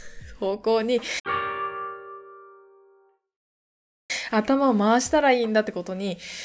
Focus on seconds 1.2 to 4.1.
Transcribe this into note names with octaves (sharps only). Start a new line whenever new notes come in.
G4 A#4 C#5 D5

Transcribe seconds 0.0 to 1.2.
方向に